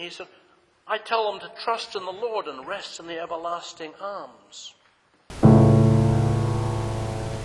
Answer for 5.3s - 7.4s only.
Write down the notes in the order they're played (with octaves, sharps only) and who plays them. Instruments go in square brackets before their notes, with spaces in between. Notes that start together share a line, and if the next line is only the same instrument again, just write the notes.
[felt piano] C#2 A2